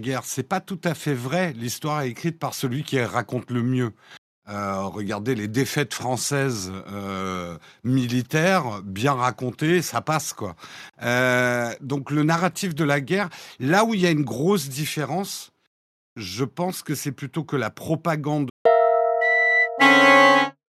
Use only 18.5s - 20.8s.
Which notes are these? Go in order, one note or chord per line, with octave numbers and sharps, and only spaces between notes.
A#4 E5 F5
B6
D3 C4 C#4 B6